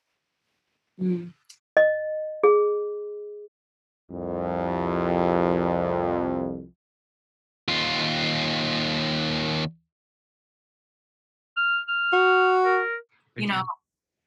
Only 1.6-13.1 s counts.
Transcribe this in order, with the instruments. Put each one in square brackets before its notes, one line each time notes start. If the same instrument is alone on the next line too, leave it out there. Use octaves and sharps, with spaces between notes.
[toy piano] D#5
G#4
[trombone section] C2 F2
[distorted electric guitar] D#2 F4
[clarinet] F6
F6
[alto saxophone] F#4
[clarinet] A#4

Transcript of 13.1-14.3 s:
You know,